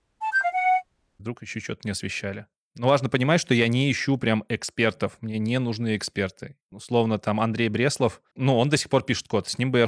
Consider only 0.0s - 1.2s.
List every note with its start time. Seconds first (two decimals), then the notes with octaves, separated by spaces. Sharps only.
0.22 A5
0.32 G6
0.42 F5
0.53 F#5